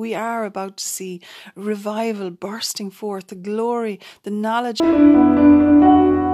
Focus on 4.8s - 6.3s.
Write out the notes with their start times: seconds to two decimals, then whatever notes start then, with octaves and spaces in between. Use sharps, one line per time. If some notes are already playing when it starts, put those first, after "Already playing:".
Already playing: E4
4.92 D4
5.14 B3
5.37 D4
5.60 D4
5.82 F#4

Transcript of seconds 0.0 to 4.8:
we are about to see revival bursting forth. The glory, the knowledge